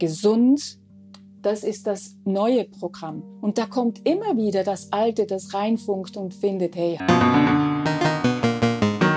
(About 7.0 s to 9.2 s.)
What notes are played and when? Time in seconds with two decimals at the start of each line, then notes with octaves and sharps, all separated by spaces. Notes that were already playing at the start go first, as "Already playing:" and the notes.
Already playing: F#2
7.08 B2 F3 F4
7.21 B2
7.34 D3
7.47 D3
7.86 D#3 D#4
8.00 F4
8.05 D#3 D#4
8.24 B2 B3
8.43 A#2 A#3
8.62 A#2 A#3
8.82 G#2 G#3
9.01 D#3 F#3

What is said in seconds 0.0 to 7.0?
gesund. Das ist das neue Programm. Und da kommt immer wieder das Alte, das reinfunkt und findet, hey,